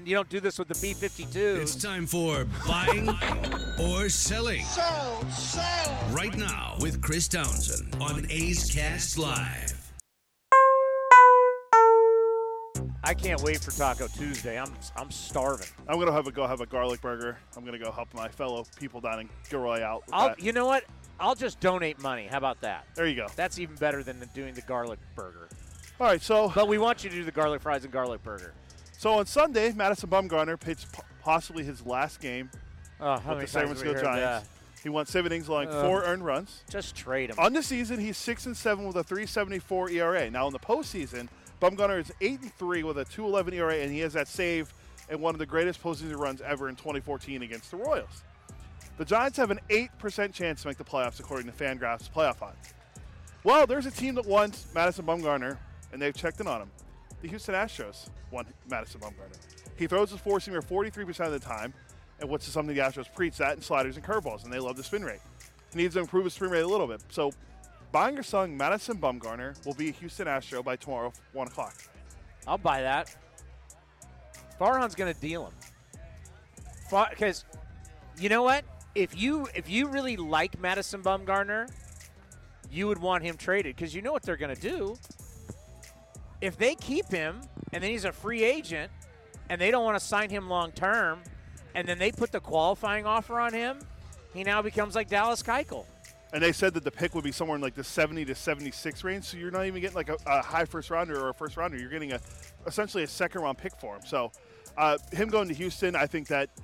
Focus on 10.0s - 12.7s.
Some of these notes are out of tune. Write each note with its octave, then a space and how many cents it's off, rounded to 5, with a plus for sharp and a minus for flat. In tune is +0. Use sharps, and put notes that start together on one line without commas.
C5 +30
B4 +15
A4 +45